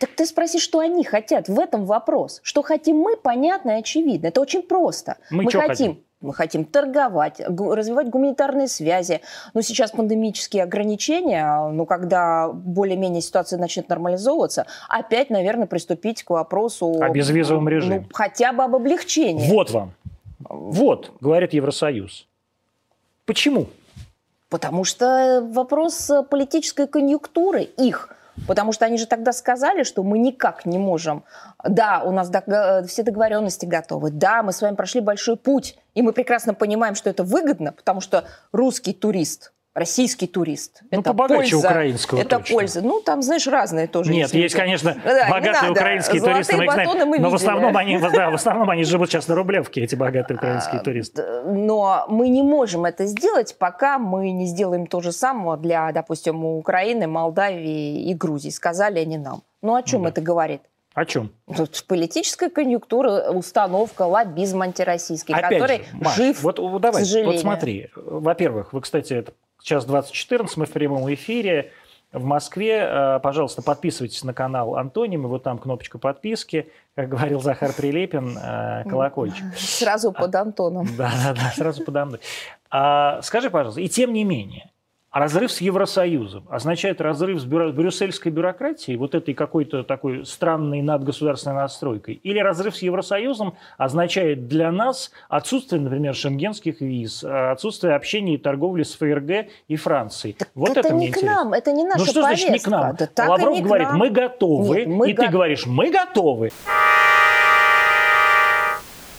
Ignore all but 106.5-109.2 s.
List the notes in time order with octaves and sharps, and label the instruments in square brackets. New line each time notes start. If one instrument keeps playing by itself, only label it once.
[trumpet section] G4 G#4 A#4 B4 D5 D#5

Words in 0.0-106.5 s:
Так ты спроси, что они хотят. В этом вопрос. Что хотим мы, понятно и очевидно. Это очень просто. Мы чё хотим, хотим? Мы хотим торговать, развивать гуманитарные связи. Но сейчас пандемические ограничения, ну, когда более-менее ситуация начнет нормализовываться, опять, наверное, приступить к вопросу... О безвизовом режиме. Ну, хотя бы об облегчении. Вот вам. Вот, говорит Евросоюз. Почему? Потому что вопрос политической конъюнктуры их. Потому что они же тогда сказали, что мы никак не можем. Да, у нас дога- э, все договоренности готовы. Да, мы с вами прошли большой путь. И мы прекрасно понимаем, что это выгодно, потому что русский турист, российский турист, Ну, это побогаче польза. украинского Это точно. польза. Ну, там, знаешь, разные тоже Нет, люди. есть, конечно, Да, богатые украинские Золотые туристы, мы их знаем, мы но в основном, они, да, в основном они живут сейчас на Рублевке, эти богатые А, украинские туристы. Д- Но мы не можем это сделать, пока мы не сделаем то же самое для, допустим, Украины, Молдавии и Грузии. Сказали они нам. Ну о чем Да. это говорит? О чем? Тут политическая конъюнктура, установка, лоббизм антироссийский, Опять который же, Маш, жив, вот, вот давай, к сожалению. вот смотри. Во-первых, вы, кстати, это час 2014, мы в прямом эфире. в Москве, э, пожалуйста, подписывайтесь на канал Антоним, вот там кнопочка подписки, как говорил Захар Прилепин, э, колокольчик. Сразу под Антоном. Да, да, да, сразу под Антоном. А, скажи, пожалуйста, и тем не менее, а разрыв с Евросоюзом означает разрыв с бюро- брюссельской бюрократией, вот этой какой-то такой странной надгосударственной настройкой? Или разрыв с Евросоюзом означает для нас отсутствие, например, шенгенских виз, э, отсутствие общения и торговли с ФРГ и Францией? Так вот это, это не мне к интересно. нам, это не наша Ну что значит не к нам? повестка. Да Лавров не говорит, нам. мы готовы, Нет, мы и ты го- говоришь, мы готовы.